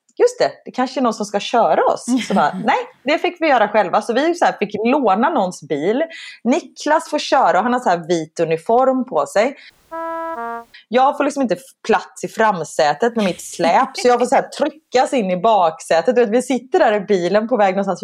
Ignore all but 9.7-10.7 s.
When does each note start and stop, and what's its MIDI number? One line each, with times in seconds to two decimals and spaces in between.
9.93 10.33 64
10.36 10.58 58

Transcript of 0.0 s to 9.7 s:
just det, det kanske är någon som ska köra oss. Så bara, nej, det fick vi göra själva. Så vi så fick låna någons bil. Niklas får köra och han har så här vit uniform på sig.